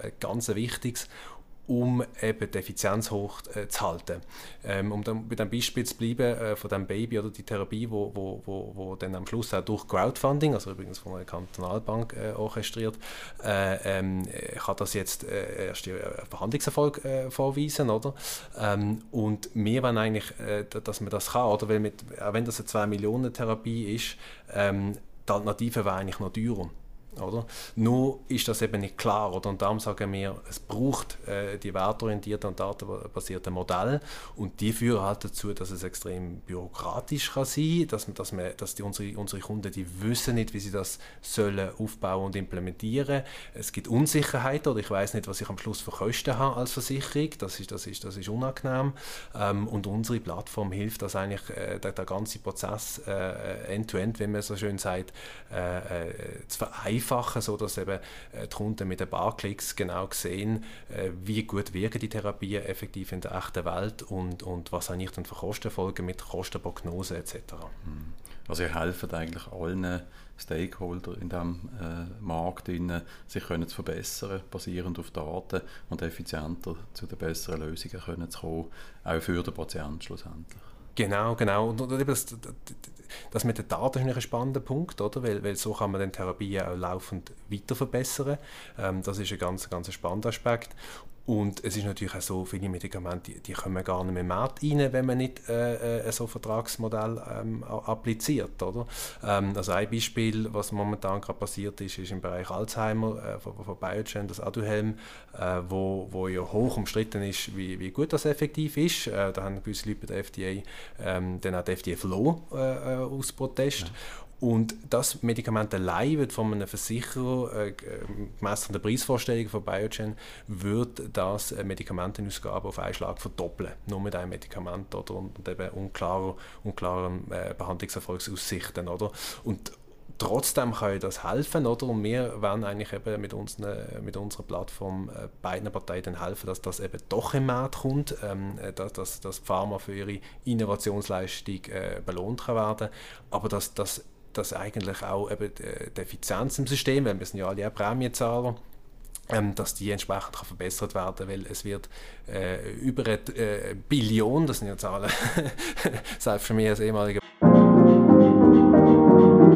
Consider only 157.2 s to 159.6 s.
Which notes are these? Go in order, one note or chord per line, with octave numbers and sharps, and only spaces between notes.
C2 A#2 F3 G#3 C4
A#2 G3 C4 F4
G#2 D#3 G3 C4
D#2 D#3 G3 B3
G2 D#3 G3 A#3 D#4
G2 D#3 F#3 A#3
E3 G3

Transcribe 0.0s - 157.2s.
ein ganz wichtiges um eben die Effizienz hoch äh, zu halten. Ähm, um dann bei dem Beispiel zu bleiben, äh, von dem Baby oder die Therapie, wo, wo, wo, wo dann am Schluss auch durch Crowdfunding, also übrigens von einer Kantonalbank äh, orchestriert, äh, ähm, kann das jetzt äh, erst einen Behandlungserfolg äh, vorweisen, oder? Ähm, und wir wollen eigentlich, dass man das kann, oder? Weil mit, auch wenn das eine 2 Millionen Therapie ist, ähm, die Alternative wäre eigentlich noch teurer. Oder? Nur ist das eben nicht klar. Oder? Und darum sagen wir, es braucht äh, die wertorientierten und datenbasierten Modelle und die führen halt dazu, dass es extrem bürokratisch kann sein dass, dass, man, dass die, unsere, unsere Kunden die wissen nicht, wie sie das sollen aufbauen und implementieren. Es gibt Unsicherheit oder ich weiß nicht, was ich am Schluss für Kosten habe als Versicherung. Das ist, das ist, das ist unangenehm. Ähm, und unsere Plattform hilft, dass eigentlich äh, der, der, ganze Prozess äh, end-to-end, -end, wie man so schön sagt, äh, äh zu vereinfachen vereinfachen, sodass eben äh, die Kunden mit ein paar Klicks genau sehen, äh, wie gut wirken die Therapien effektiv in der echten Welt und, und was eigentlich dann für Kosten folgen mit Kostenprognose etc. Hm. Also ihr helft eigentlich allen Stakeholder in diesem äh, Markt, sich können zu verbessern, basierend auf Daten und effizienter zu den besseren Lösungen können zu kommen, auch für den Patienten schlussendlich. Genau, genau. Und, und das, das mit den Daten ist ein spannender Punkt, oder? Weil, weil so kann man den Therapien auch laufend weiter verbessern. Ähm, das ist ein ganz, ganz spannender Aspekt. Und es ist natürlich auch so, viele Medikamente, die, die kommen gar nicht mehr im Markt rein, wenn man nicht äh, äh, so ein Vertragsmodell ähm, appliziert. Oder? Ähm, also ein Beispiel, was momentan gerade passiert ist, ist im Bereich Alzheimer äh, von, von Biogen, das Aduhelm, äh, wo, wo ja hoch umstritten ist, wie, wie gut das effektiv ist. Äh, da haben gewisse Leute bei der FDA ähm, dann auch die FDA verloren äh, äh, aus Protest. Ja. Und das Medikament allein wird von einem Versicherer, äh, gemäss der Preisvorstellung von Biogen, wird das äh, Medikamentenausgabe auf einen Schlag verdoppeln. Nur mit einem Medikament oder, und eben unklarer, unklaren äh, Behandlungserfolgsaussichten. Oder? Und trotzdem kann das helfen, oder? Und wir werden eigentlich eben mit, unseren, mit unserer Plattform äh, beiden Parteien helfen, dass das eben doch im Markt kommt, ähm, äh, dass, dass, dass Pharma für ihre Innovationsleistung äh, belohnt kann werden, aber dass das dass eigentlich auch eben die Effizienz im System, weil wir sind ja alle auch Prämienzahler, ähm, dass die entsprechend kann verbessert werden weil es wird äh, über eine äh, Billion, das sind ja Zahlen, selbst für mich als ehemaliger